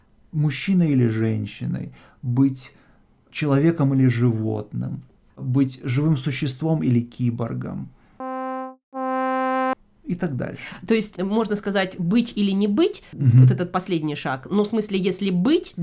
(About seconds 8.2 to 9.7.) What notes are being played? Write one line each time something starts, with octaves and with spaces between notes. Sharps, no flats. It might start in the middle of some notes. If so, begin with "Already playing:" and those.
Already playing: C4
C4